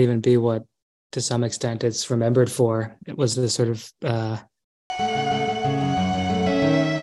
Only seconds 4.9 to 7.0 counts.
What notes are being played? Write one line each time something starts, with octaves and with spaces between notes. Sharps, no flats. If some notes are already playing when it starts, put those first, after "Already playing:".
Already playing: F#5
A3
C#3
A3
A3
C#3
F#2 F#5
F#2
F#2
A3
C#4 E5
D#3